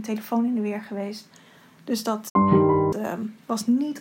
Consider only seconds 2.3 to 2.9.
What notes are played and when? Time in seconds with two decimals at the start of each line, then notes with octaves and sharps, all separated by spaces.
2.35 G2 C6
2.52 D#3 G3
2.69 B5